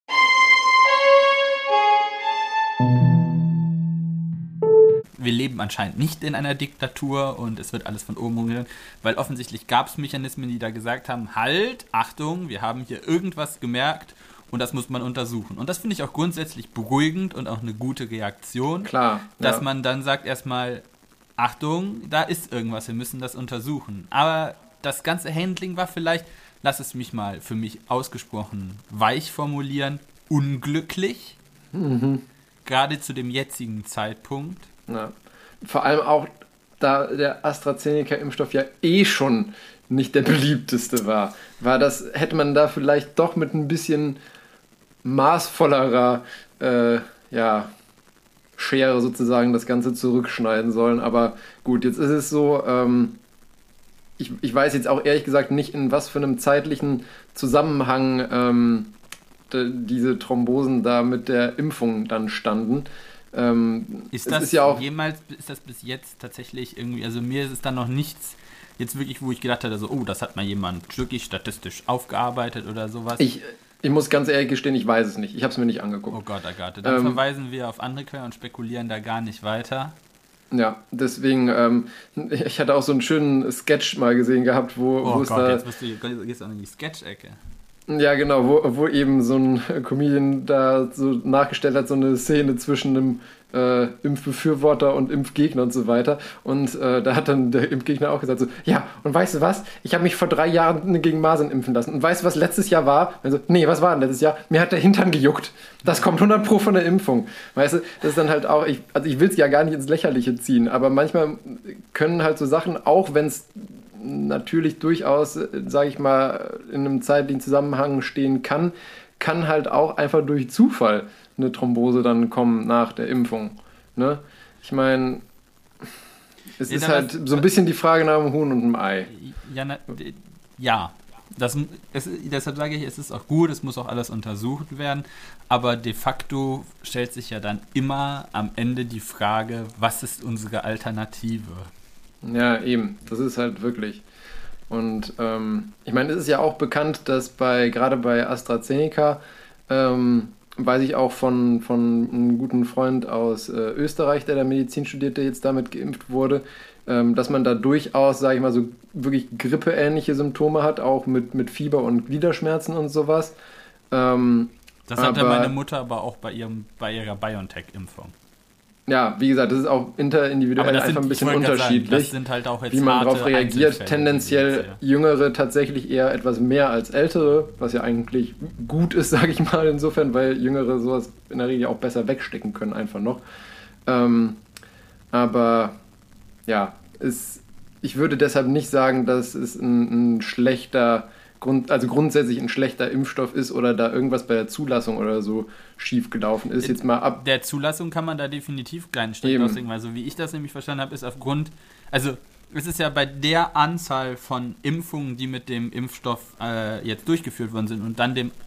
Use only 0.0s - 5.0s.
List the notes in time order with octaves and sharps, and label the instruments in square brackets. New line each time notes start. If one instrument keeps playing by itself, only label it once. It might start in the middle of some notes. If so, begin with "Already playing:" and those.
[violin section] C6
C#5
G#4
A5
[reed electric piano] B2
E3
A4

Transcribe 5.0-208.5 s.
wir leben anscheinend nicht in einer Diktatur und es wird alles von oben umgegangen, weil offensichtlich gab es Mechanismen, die da gesagt haben, halt, Achtung, wir haben hier irgendwas gemerkt und das muss man untersuchen. Und das finde ich auch grundsätzlich beruhigend und auch eine gute Reaktion, klar. dass ja. man dann sagt erstmal, Achtung, da ist irgendwas, wir müssen das untersuchen. Aber das ganze Handling war vielleicht, lass es mich mal für mich ausgesprochen weich formulieren, unglücklich. Gerade zu dem jetzigen Zeitpunkt. Ja. Vor allem auch, da der AstraZeneca-Impfstoff ja eh schon nicht der beliebteste war, war das, hätte man da vielleicht doch mit ein bisschen maßvollerer äh, ja, Schere sozusagen das Ganze zurückschneiden sollen. Aber gut, jetzt ist es so, ähm, ich, ich weiß jetzt auch ehrlich gesagt nicht, in was für einem zeitlichen Zusammenhang ähm, diese Thrombosen da mit der Impfung dann standen. Ähm, Ist das ist ja auch jemals, ist das bis jetzt tatsächlich irgendwie, also mir ist es dann noch nichts, jetzt wirklich, wo ich gedacht hatte, so, oh, das hat mal jemand wirklich statistisch aufgearbeitet oder sowas. Ich, ich muss ganz ehrlich gestehen, ich weiß es nicht. Ich habe es mir nicht oh angeguckt. Gott, Agathe. Dann Ähm, verweisen wir auf andere Quellen und spekulieren da gar nicht weiter. Ja, deswegen, ähm, ich hatte auch so einen schönen Sketch mal gesehen gehabt, wo, Oh wo es Gott, da. jetzt bist du, auch in die Sketch-Ecke. Ja, genau, wo, wo eben so ein Comedian da so nachgestellt hat, so eine Szene zwischen einem äh, Impfbefürworter und Impfgegner und so weiter. Und äh, da hat dann der Impfgegner auch gesagt so, ja, und weißt du was? Ich habe mich vor drei Jahren gegen Masern impfen lassen. Und weißt du, was letztes Jahr war? Also, nee, was war denn letztes Jahr? Mir hat der Hintern gejuckt. Das kommt 100 pro von der Impfung. Weißt du, das ist dann halt auch, ich, also ich will es ja gar nicht ins Lächerliche ziehen, aber manchmal können halt so Sachen, auch wenn es natürlich durchaus, sage ich mal, in einem zeitlichen Zusammenhang stehen kann, kann halt auch einfach durch Zufall eine Thrombose dann kommen nach der Impfung. Ne? Ich meine, es Ja, ist halt so ein bisschen die Frage nach dem Huhn und dem Ei. Ja, na, ja. Das, es, deshalb sage ich, es ist auch gut, es muss auch alles untersucht werden, aber de facto stellt sich ja dann immer am Ende die Frage, was ist unsere Alternative? Ja, eben. Das ist halt wirklich. Und ähm, ich meine, es ist ja auch bekannt, dass bei gerade bei AstraZeneca, ähm, weiß ich auch von, von einem guten Freund aus äh, Österreich, der da Medizin studierte, jetzt damit geimpft wurde, ähm, dass man da durchaus, sage ich mal, so wirklich grippeähnliche Symptome hat, auch mit, mit Fieber und Gliederschmerzen und sowas. Ähm, Das hatte Aber- meine Mutter aber auch bei, ihrem, bei ihrer BioNTech-Impfung. Ja, wie gesagt, das ist auch interindividuell einfach ein ich bisschen sagen, unterschiedlich. sind halt wie man darauf reagiert. Tendenziell Jüngere tatsächlich eher etwas mehr als Ältere, was ja eigentlich gut ist, sage ich mal insofern, weil Jüngere sowas in der Regel auch besser wegstecken können, einfach noch. Ähm, aber ja, es, ich würde deshalb nicht sagen, dass es ein, ein schlechter, Grund, also grundsätzlich ein schlechter Impfstoff ist oder da irgendwas bei der Zulassung oder so schief gelaufen ist. Jetzt mal ab. der Zulassung kann man da definitiv keinen Steck Eben. rauslegen, weil so wie ich das nämlich verstanden habe, ist aufgrund, also es ist ja bei der Anzahl von Impfungen, die mit dem Impfstoff äh, jetzt durchgeführt worden sind und dann dem